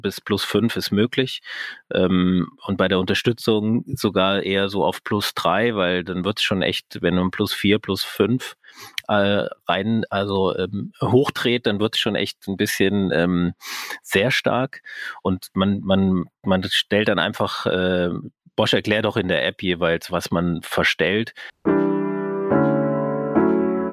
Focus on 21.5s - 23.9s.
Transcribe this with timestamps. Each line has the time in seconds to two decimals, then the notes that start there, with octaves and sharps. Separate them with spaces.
21.65 E3 G3 D4
22.50 D3 A3 C#4 E4
23.35 F#3 A3 C#4 E4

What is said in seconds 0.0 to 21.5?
Bis plus fünf ist möglich. Ähm, und bei der Unterstützung sogar eher so auf plus drei, weil dann wird es schon echt, wenn man plus vier, plus fünf äh, rein, also ähm, hochdreht, dann wird es schon echt ein bisschen ähm, sehr stark. Und man, man, man stellt dann einfach äh, Bosch erklärt auch in der App jeweils, was man verstellt,